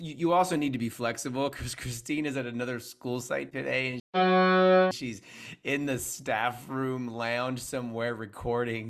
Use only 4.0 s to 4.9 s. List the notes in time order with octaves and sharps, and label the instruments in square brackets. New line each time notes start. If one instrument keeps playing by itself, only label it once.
[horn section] F#3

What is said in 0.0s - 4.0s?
You also need to be flexible because Christine is at another school site today, and